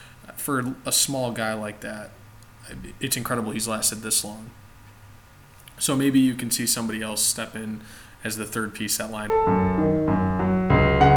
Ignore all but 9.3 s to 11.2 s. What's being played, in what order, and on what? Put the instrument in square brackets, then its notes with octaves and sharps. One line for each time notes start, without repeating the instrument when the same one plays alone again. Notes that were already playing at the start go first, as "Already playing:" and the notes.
Already playing: [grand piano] A4
F#2
D#3
F#2
F#3
C#2
C#3 F#5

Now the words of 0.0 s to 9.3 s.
for a small guy like that, it's incredible he's lasted this long. So maybe you can see somebody else step in as the third piece that line.